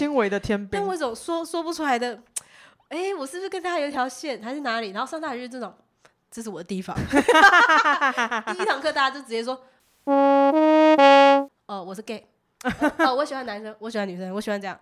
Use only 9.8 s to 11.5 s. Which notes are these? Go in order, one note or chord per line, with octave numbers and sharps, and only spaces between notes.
C#4
D#4
C#4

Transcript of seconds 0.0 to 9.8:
轻微的天边。但我有种说说不出来的，哎、欸，我是不是跟大家有一条线，还是哪里？然后上大学就是这种，这是我的地方。第一堂课大家就直接说。